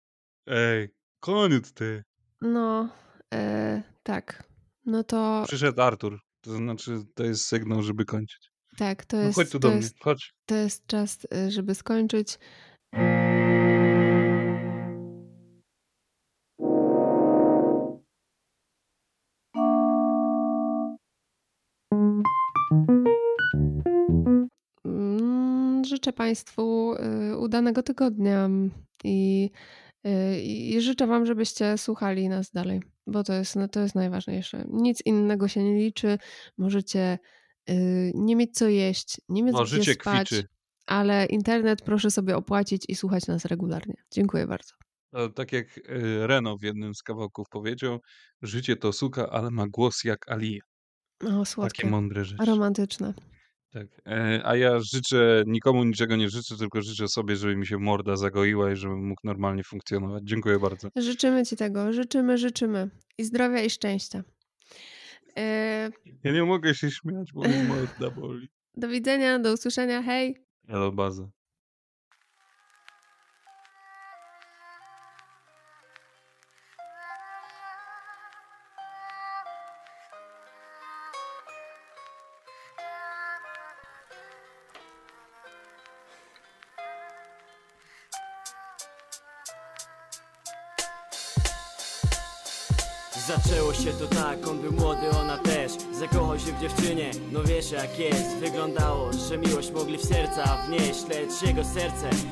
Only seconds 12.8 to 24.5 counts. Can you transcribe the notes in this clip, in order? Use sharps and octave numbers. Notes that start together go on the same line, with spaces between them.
A#2 F3
C#2 A#2 D#3 C4 D#4 F#4
A#3 D4 E5 F#5 C#6 D6
G#3
C6
D6
D#3
B3
A#4
F#6
D2
F4
E2
B3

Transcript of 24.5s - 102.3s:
Mm, Życzę Państwu y, udanego tygodnia i, y, i życzę Wam, żebyście słuchali nas dalej, bo to jest, no, to jest najważniejsze. Nic innego się nie liczy. Możecie y, nie mieć co jeść, nie mieć No, gdzie spać, kwiczy. ale internet proszę sobie opłacić i słuchać nas regularnie. Dziękuję bardzo. To tak jak Reno w jednym z kawałków powiedział, życie to suka, ale ma głos jak Alija. O, Takie słodkie, mądre rzeczy. romantyczne. Tak. E, A ja życzę, nikomu niczego nie życzę, tylko życzę sobie, żeby mi się morda zagoiła i żebym mógł normalnie funkcjonować. Dziękuję bardzo. Życzymy Ci tego, życzymy, życzymy. I zdrowia i szczęścia. Y, Ja nie mogę się śmiać, bo mi morda boli. Do widzenia, do usłyszenia, hej! Elo baza. Się to tak, on był młody, ona też. Zakochał się w dziewczynie, no wiesz jak jest. Wyglądało, że miłość mogli w serca wnieść Lecz jego serce